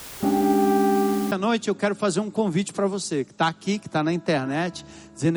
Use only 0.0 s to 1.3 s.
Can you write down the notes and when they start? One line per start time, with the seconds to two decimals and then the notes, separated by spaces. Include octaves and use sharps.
0.23 G#3 C#4 D4 G4